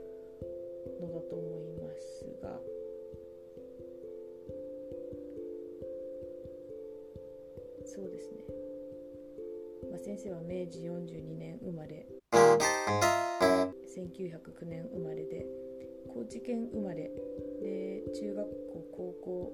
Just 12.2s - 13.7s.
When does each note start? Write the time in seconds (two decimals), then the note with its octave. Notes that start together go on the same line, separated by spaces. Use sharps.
12.33 A#2 D#3 G#3 A#3 G4
12.60 D#4 G4 C5 A5
12.87 G#2
13.02 F4 D#5 E5 A#5
13.41 F#2 E4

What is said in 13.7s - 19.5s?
1909年生まれで 高知県生まれで中学校高校